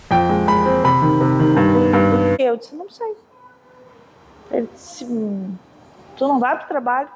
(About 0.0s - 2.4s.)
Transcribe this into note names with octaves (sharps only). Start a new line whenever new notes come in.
F2 G5
G#3
G#3 B5
C4
C3 B5
D#3
C3
D#3
G2
B3
G2
B3